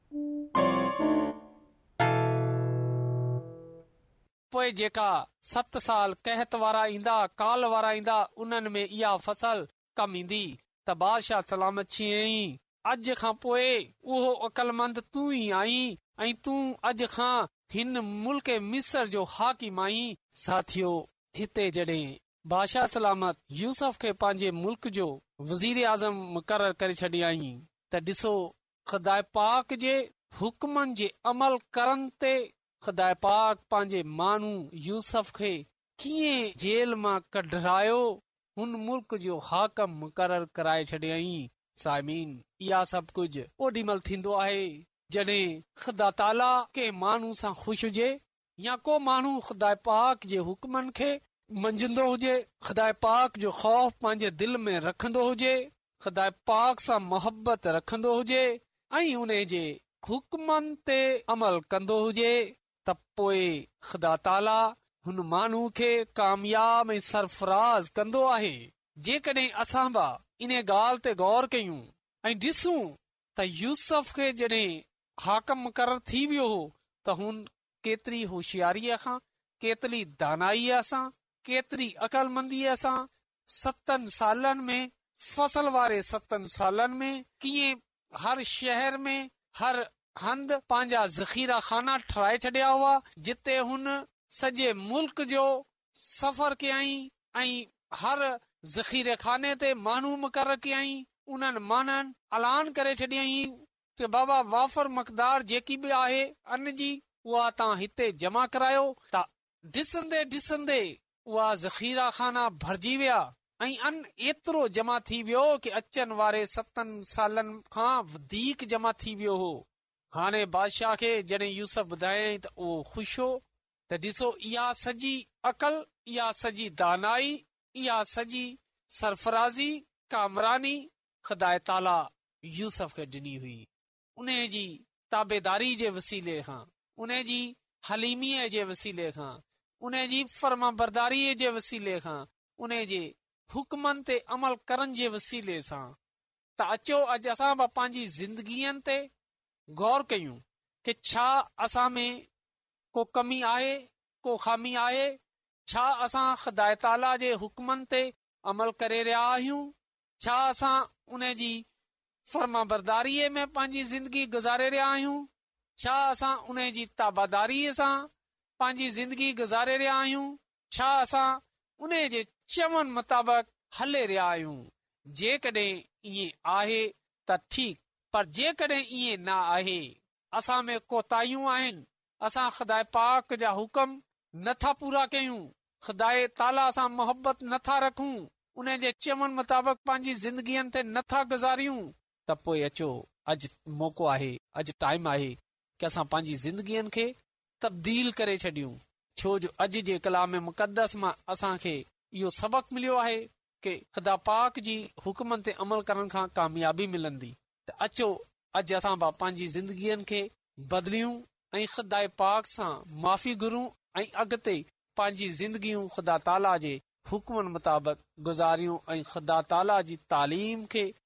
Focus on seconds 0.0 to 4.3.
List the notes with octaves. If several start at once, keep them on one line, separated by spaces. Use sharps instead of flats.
D4
C2 F3 C#5 D5 C6
D2 D#4
B2 E3 A4 F5